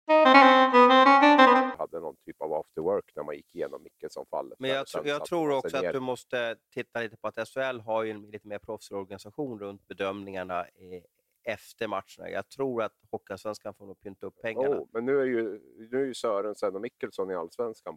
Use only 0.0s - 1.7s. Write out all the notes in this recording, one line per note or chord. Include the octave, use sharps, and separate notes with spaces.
D#4
C4
C#4
C4
B3
C4
C#4
D4
C4
B3
C4